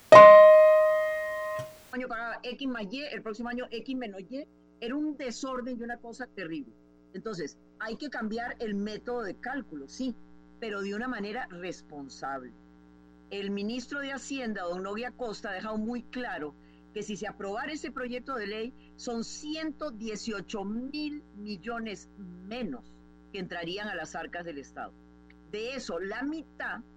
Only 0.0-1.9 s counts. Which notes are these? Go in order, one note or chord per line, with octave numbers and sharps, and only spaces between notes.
D#5 C6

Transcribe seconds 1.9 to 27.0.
año pagaba X más Y, el próximo año X menos Y. Era un desorden y una cosa terrible. Entonces, hay que cambiar el método de cálculo, sí, pero de una manera responsable. El ministro de Hacienda, don Novia Costa, ha dejado muy claro que si se aprobara ese proyecto de ley, son 118 mil millones menos que entrarían a las arcas del Estado. De eso, la mitad